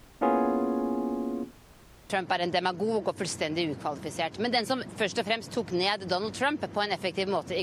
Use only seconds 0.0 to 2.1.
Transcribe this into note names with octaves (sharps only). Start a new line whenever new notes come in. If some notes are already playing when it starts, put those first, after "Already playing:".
A#3 B3 C#4 E4 F4 G#4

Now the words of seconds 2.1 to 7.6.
Trump er en demagog og fullstendig ukvalifisert. Men den som først og fremst tok ned Donald Trump på en effektiv måte i